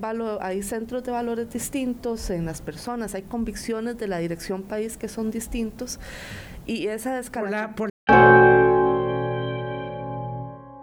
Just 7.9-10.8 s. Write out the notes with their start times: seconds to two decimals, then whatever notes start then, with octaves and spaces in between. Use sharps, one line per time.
8.09 A1 B2 A3 C#4 F#4 C5 D5 G5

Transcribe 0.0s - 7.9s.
valor, hay centros de valores distintos en las personas, hay convicciones de la dirección país que son distintos y esa por la, por